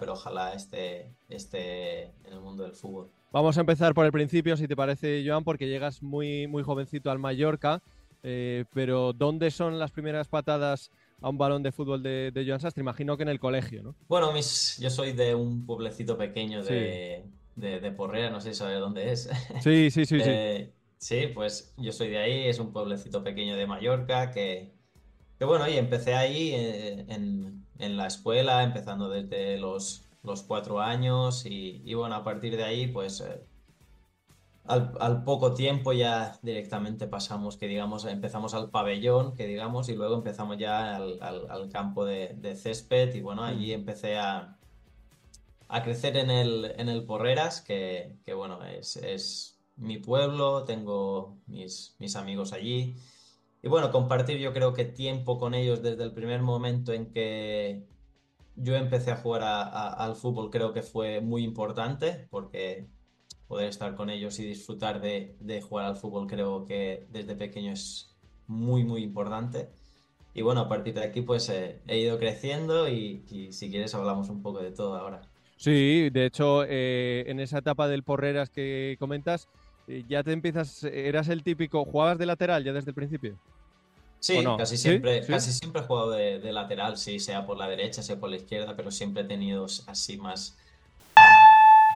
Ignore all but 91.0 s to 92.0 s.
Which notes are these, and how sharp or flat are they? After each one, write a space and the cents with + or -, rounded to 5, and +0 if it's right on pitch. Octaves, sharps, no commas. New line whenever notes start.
A5 -15